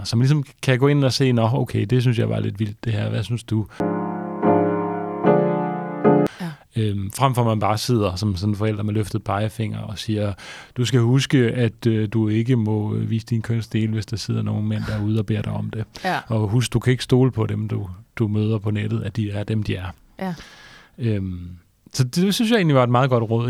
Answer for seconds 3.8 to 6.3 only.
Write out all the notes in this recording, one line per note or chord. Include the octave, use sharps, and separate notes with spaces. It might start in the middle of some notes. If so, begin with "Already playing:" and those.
Already playing: G#2 F3 G#3 D4 F4
G#2 F3 G#3 D4 F4
D3 F3 G#3 D4 G#4
D3 F3 G#3 D4 G#4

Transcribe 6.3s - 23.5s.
Ja. Øhm, frem for at man bare sidder som sådan en forælder med løftet pegefinger og siger, du skal huske, at øh, du ikke må øh, vise din kønsdel, hvis der sidder nogen mænd derude og beder dig om det. Ja. Og husk, du kan ikke stole på dem, du, du møder på nettet, at de er dem, de er. Ja. Øhm, så det, det synes jeg egentlig var et meget godt råd.